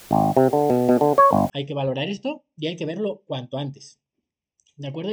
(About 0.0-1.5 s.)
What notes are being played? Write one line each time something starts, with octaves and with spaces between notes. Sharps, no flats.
G#1
C3
D3
B2
B2
D3
C#5
G1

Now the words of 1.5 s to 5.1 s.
Hay que valorar esto y hay que verlo cuanto antes. ¿De acuerdo?